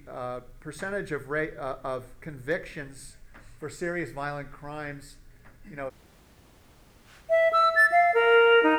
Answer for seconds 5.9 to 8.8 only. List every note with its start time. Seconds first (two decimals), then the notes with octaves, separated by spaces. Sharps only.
7.30 E5
7.53 E6
7.76 A6
7.92 F5
8.14 A#4
8.63 D#4